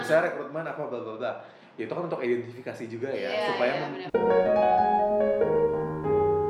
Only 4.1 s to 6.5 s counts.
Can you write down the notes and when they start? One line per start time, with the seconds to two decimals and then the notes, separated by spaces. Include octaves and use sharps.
4.14 F#3 A#4
4.30 C#5
4.45 F#3 D#5
4.56 G#5
4.62 F#5
4.78 G#3 G#5
4.99 D#5
5.10 G#3
5.20 C#5
5.41 D#2 A#4
5.73 D#2
6.04 F#2 G#4